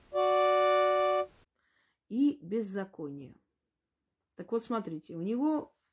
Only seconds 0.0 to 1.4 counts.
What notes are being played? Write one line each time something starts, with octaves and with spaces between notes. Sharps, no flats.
F#4 D5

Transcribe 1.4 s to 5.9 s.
и беззакония. Так вот, смотрите, у него